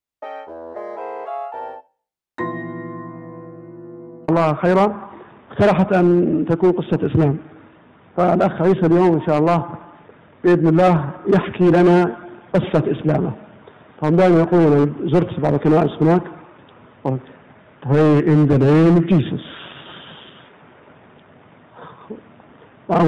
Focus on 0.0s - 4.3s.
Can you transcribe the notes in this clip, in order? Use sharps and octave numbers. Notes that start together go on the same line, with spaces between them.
C#4 A4 D#5 G5
E2
A#2 G#3
A3 E4 G#4 A#4 C5 F#5
G#4 C#5 E5 F5
E2 C3 A#4 G5 A5
A#1 E3 B3 F4 C6 A#6